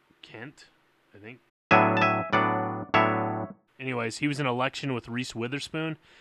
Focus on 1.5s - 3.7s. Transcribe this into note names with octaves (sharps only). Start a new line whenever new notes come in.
A2 F#3 B3 D4 E5 G#5
A5
E5 G#5
A2 F#3 B3 D4 D5 F#5
A2 F#3 B3 D4 C#5 E5